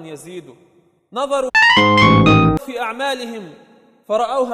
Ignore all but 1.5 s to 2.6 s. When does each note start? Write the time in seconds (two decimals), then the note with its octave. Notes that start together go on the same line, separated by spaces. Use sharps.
1.55 A5
1.62 A#5
1.70 B5
1.77 G#2 C6
1.98 C6
2.02 A1 C#6
2.26 D#3 D#6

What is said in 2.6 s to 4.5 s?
في أعمالهم فرأوها